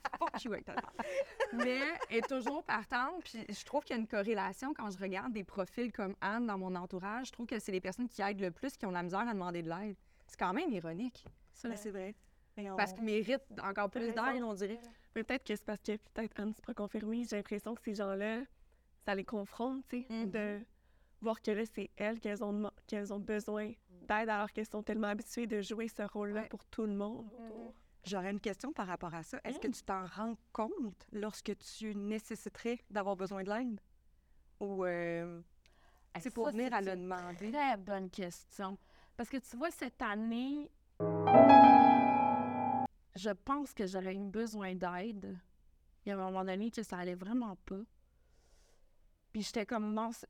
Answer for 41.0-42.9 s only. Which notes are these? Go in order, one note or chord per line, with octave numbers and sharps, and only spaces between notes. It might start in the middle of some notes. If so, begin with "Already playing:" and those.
Already playing: G#2 E3
G5
B2 A#3 C#4 E5
G#5
G5